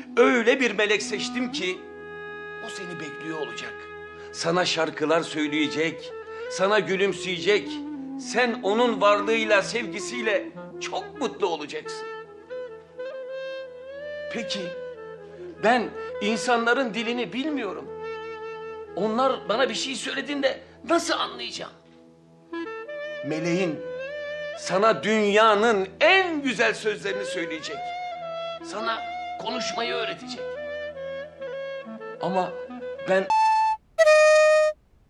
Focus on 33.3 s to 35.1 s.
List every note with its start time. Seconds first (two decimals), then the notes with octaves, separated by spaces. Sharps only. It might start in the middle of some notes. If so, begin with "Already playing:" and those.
Already playing: A5
33.99 E5
34.05 D#5